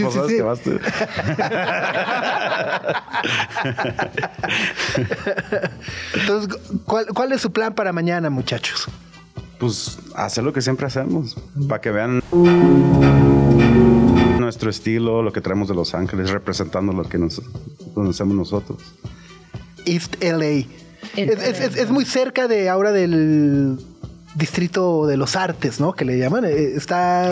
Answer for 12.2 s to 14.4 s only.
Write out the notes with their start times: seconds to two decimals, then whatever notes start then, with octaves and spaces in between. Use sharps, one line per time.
12.32 F3
12.61 C#3
12.90 C#2
13.18 C#2
13.47 A#2
13.75 F#3
14.03 F2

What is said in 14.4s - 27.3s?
nuestro estilo, lo que traemos de Los Ángeles, representando lo que nos conocemos nosotros. East LA. Es, es- es- es muy cerca de ahora del distrito de los artes, ¿no? Que le llaman. Eh, Está